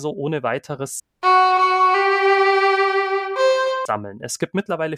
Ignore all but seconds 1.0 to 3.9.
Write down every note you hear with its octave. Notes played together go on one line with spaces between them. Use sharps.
F#4
F#4
G4
C5